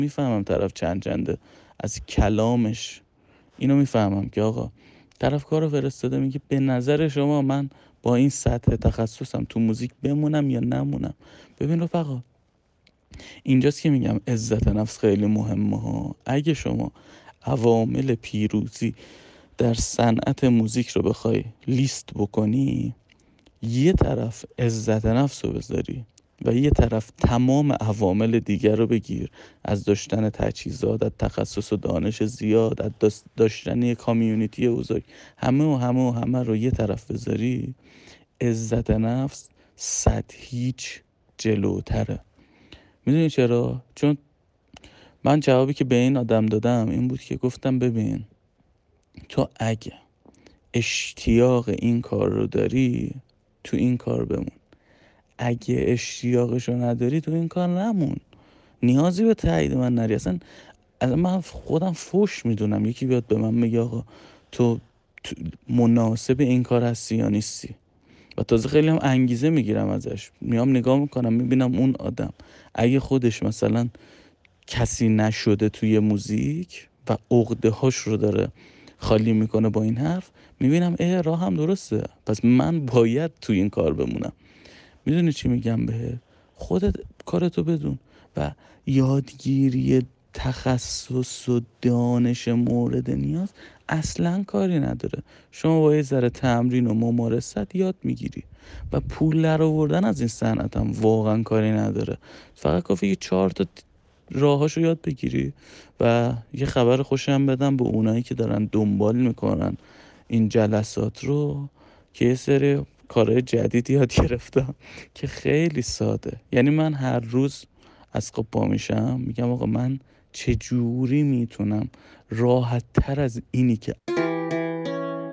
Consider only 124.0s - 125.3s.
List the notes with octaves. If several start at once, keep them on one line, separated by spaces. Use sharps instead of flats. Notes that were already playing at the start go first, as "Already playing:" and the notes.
F4
E3 G4
E3
C#4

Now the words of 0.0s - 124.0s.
می‌فهمم طرف چند چنده. از کلامش اینو می‌فهمم که آقا طرف کار رو فرستاده میگه به نظر شما من با این سطح تخصصم تو موزیک بمونم یا نمونم؟ ببین رفقا اینجاست که میگم عزت نفس خیلی مهمه ها. اگه شما عوامل پیروزی در صنعت موزیک رو بخوای لیست بکنی یه طرف عزت نفس رو بذاری. و یه طرف تمام عوامل دیگر رو بگیر. از داشتن تجهیزات از تخصص و دانش زیاد از داشتن یه کامیونیتی بزرگ. همه و همه و همه رو یه طرف بذاری عزت نفس صد هیچ جلوتره. می‌دونی چرا؟ چون من جوابی که به این آدم دادم این بود که گفتم ببین تو اگه اشتیاق این کار رو داری تو این کار بمون. اگه اشتیاقش رو نداری تو این کار نمون. نیازی به تایید من نری. اصلا از من خودم فوش می‌دونم. یکی بیاد به من میگه آقا تو, مناسب این کار هستی یا نیستی؟ و تازه خیلی هم انگیزه می‌گیرم ازش. میام نگاه می‌کنم می‌بینم اون آدم اگه خودش مثلا کسی نشده توی موزیک و عقده هاش رو داره خالی می‌کنه با این حرف می‌بینم اه راه هم درسته. پس من باید توی این کار بمونم. می‌دونی چی میگم به خودت کارتو بدون. و یادگیری تخصص و دانش مورد نیاز اصلا کاری نداره. شما با یه ذره تمرین و ممارست یاد می‌گیری. و پول در آوردن از این صنعت هم واقعا کاری نداره. فقط کافی یه چهار تا راهاشو یاد بگیری و یه خبر خوشم بدم به اونایی که دارن دنبال می‌کنن این جلسات رو که یه سری کارهای جدید یاد گرفتم که خیلی ساده. یعنی من هر روز از خواب پا میشم میگم آقا من چجوری می‌تونم راحت تر از اینی که